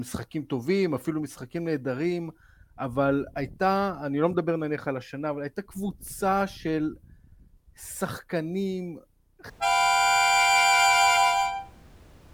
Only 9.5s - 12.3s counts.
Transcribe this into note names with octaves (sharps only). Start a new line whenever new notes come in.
B4 F5 G5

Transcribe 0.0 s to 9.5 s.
משחקים טובים, אפילו משחקים נהדרים. אבל הייתה, אני לא מדבר נניח על השנה, אבל הייתה קבוצה של שחקנים,